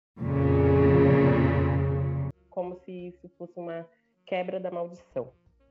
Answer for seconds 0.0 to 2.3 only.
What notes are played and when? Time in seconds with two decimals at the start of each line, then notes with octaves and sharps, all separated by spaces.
0.21 F2 A#2 C#3